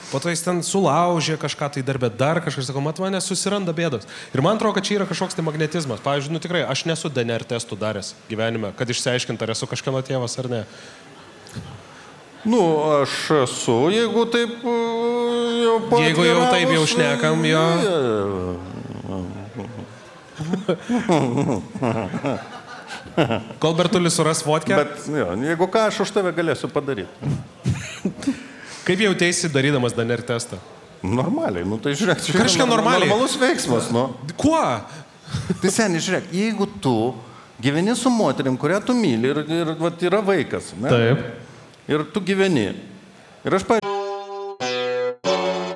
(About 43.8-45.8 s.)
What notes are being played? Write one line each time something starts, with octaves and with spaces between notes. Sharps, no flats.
G3
B2 B3
F#2 F3 A4